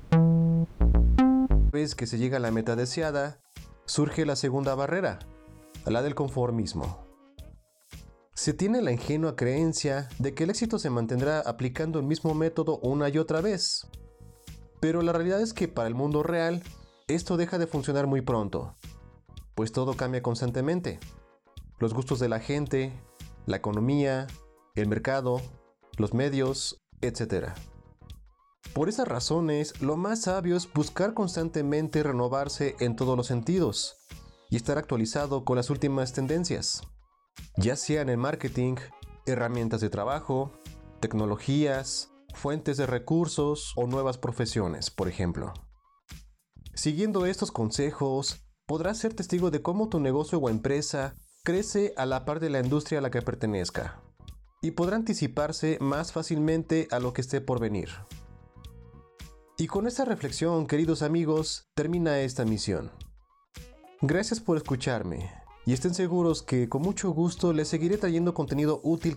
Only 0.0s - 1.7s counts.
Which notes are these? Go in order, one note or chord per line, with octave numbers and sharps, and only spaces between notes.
E3
A#1
A#1
C4
G#1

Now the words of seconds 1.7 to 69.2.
vez que se llega a la meta deseada, surge la segunda barrera, la del conformismo. Se tiene la ingenua creencia de que el éxito se mantendrá aplicando el mismo método una y otra vez. Pero la realidad es que para el mundo real, esto deja de funcionar muy pronto, pues todo cambia constantemente. Los gustos de la gente, la economía, el mercado, los medios, etc. Por esas razones, lo más sabio es buscar constantemente renovarse en todos los sentidos y estar actualizado con las últimas tendencias, ya sea en marketing, herramientas de trabajo, tecnologías, fuentes de recursos o nuevas profesiones, por ejemplo. Siguiendo estos consejos, podrás ser testigo de cómo tu negocio o empresa crece a la par de la industria a la que pertenezca y podrá anticiparse más fácilmente a lo que esté por venir. Y con esta reflexión, queridos amigos, termina esta misión. Gracias por escucharme y estén seguros que con mucho gusto les seguiré trayendo contenido útil